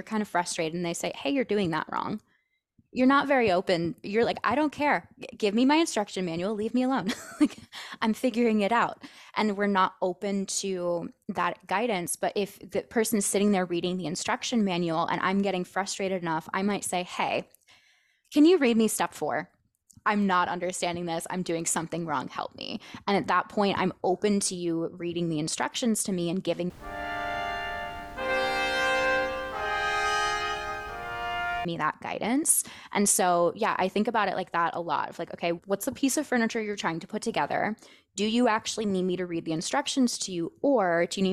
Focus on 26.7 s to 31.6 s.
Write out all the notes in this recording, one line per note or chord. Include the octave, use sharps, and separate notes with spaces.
G#3 D4 G4 D5 F5
A#3 D4 G4 C5 G5
F4 G#4 D#5 G5
F4 A#4 D5 F5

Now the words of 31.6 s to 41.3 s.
me that guidance. And so, yeah, I think about it like that a lot of like, okay, what's the piece of furniture you're trying to put together? Do you actually need me to read the instructions to you, or do you need